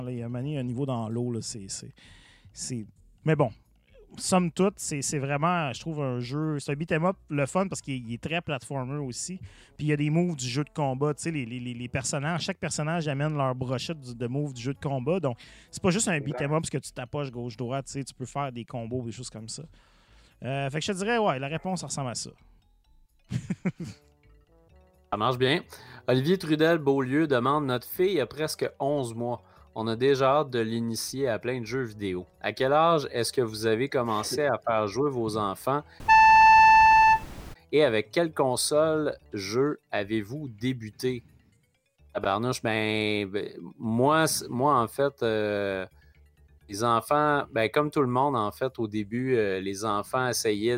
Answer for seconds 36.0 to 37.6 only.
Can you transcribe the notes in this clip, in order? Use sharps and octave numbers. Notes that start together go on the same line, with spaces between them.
A5